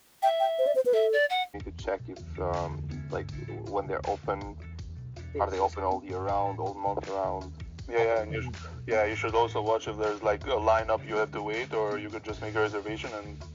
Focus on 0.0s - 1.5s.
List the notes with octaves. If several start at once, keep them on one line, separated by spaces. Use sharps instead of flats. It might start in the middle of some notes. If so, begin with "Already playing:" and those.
E5 G5
G5
C5
D5
C5
B4
A4 E5
D5
F#5